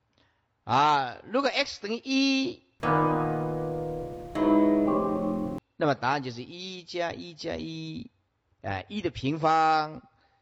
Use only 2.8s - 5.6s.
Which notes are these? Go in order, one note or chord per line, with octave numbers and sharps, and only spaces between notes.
A#2 D#3 B3 B4
G#2 F#3 D#4 E4 B4
F1 G4 C5 C#5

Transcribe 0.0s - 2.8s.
啊。如果 x 等于一，